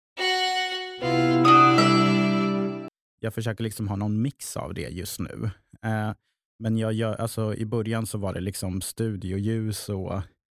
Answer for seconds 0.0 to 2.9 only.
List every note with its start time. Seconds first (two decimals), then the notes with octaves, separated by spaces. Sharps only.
0.18 F#4 F#5
1.01 C3 B3 E4 F4
1.45 D4 F#4 D5 F#5 D#6
1.78 G3 E5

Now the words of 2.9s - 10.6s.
Jag försöker liksom ha någon mix av det just nu. Eh, men jag gör, alltså, i början så var det liksom studioljus och